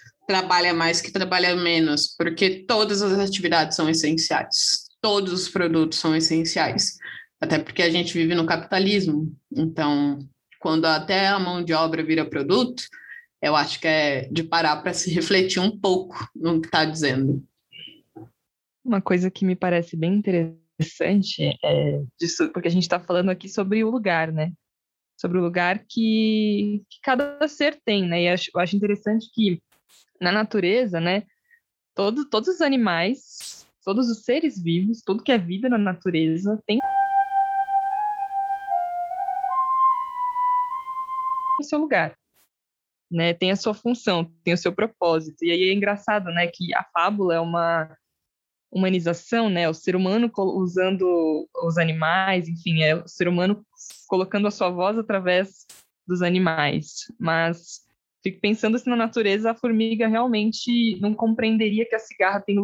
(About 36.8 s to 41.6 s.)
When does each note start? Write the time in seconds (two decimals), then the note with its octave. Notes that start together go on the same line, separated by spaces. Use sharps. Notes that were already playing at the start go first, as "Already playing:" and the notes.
Already playing: G5
37.81 G5
37.90 G#5
38.17 G5
38.44 G5
38.69 F5
39.09 F#5
39.17 G5
39.26 F#5
39.33 G5
39.41 F#5
39.50 C6
39.89 B5
40.29 B5
40.70 C6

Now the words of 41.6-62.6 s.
o seu lugar, né? Tem a sua função, tem o seu propósito. E aí é engraçado, né, que a fábula é uma humanização, né? O ser humano usando os animais, enfim, é o ser humano colocando a sua voz através dos animais. Mas fico pensando se na natureza a formiga realmente não compreenderia que a cigarra tem o